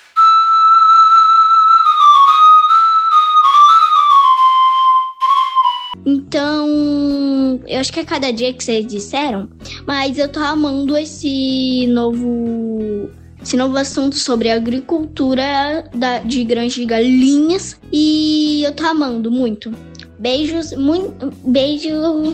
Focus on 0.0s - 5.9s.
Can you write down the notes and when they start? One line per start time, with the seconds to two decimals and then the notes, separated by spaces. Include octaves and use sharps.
0.17 E6
1.84 D#6
1.99 D6
2.13 C#6
2.27 D#6
2.69 E6
3.11 D#6
3.43 C#6
3.53 D6
3.68 E6
3.81 D#6
3.95 D6
4.09 C#6
4.23 C6
4.37 C6
5.21 C6
5.28 C#6
5.36 C6
5.63 B5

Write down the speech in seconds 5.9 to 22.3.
Então, eu acho que é cada dia que vocês disseram, mas eu tô amando esse novo esse novo assunto sobre agricultura da, de grandes galinhas e eu tô amando muito. Beijos, muito beijo.